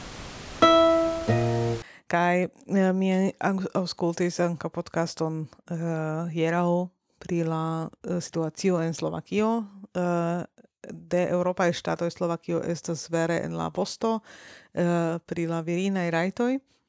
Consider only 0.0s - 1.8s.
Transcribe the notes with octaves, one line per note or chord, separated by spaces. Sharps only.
E4 E5
A#2 A#4 D#5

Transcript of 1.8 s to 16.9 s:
Kai uh, eh, mi aŭskultis ankaŭ podcaston eh, hierau pri la eh, situacio en Slovakio. Eh, de Europa e Stato e Slovakio estas vere en la posto eh, pri la virinae raitoi.